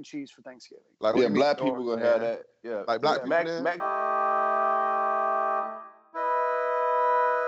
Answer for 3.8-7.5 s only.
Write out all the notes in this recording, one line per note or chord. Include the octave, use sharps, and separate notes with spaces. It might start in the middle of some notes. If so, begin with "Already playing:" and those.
Already playing: A3 E4 G4 D#5
E4 B4 D#5